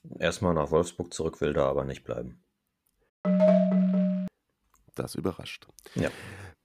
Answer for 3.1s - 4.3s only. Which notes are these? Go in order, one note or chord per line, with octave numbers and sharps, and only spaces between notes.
F#3
D#5
F#3 E5
F#3
F#3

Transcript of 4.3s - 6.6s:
Das überrascht. Ja.